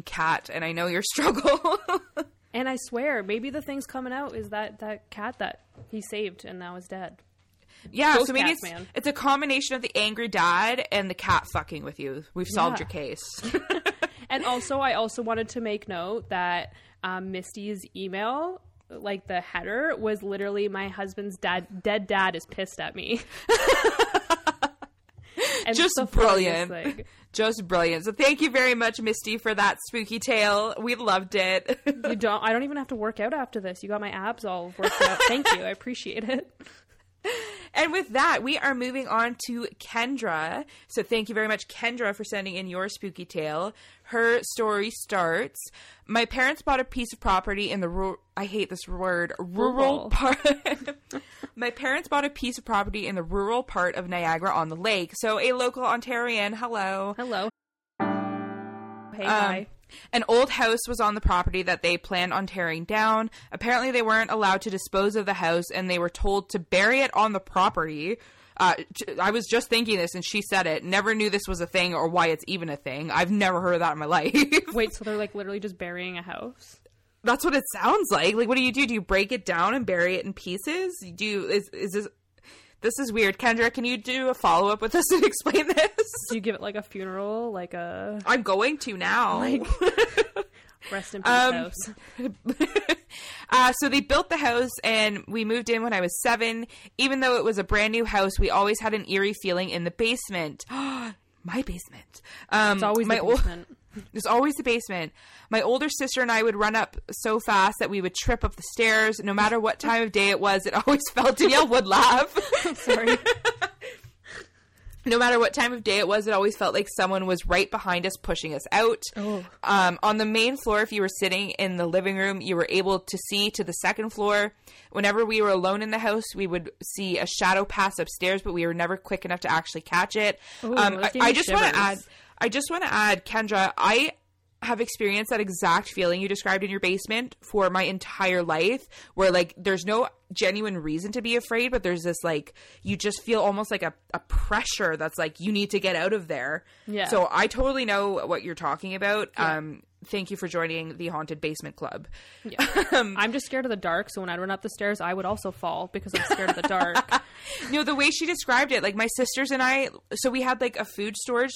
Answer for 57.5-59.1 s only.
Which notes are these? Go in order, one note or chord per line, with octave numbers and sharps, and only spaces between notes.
A2 G3 D4